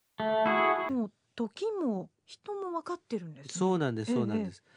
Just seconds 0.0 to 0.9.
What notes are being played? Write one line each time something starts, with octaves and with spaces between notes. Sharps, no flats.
A3
E4 F#4 G#4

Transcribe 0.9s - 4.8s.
もう時も人も分かってるんですね。そうなんです、ええそうなんです。